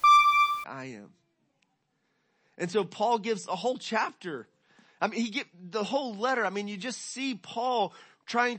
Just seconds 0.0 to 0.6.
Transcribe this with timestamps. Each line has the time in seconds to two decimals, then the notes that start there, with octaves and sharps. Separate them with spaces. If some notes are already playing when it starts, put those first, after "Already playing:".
0.04 D6